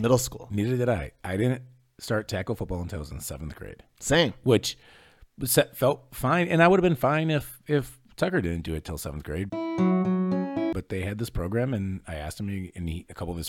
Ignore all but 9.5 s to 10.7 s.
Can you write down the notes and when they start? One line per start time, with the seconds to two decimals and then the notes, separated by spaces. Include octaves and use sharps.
9.52 E4
9.78 F#3
10.05 F#3
10.31 C#4
10.56 E4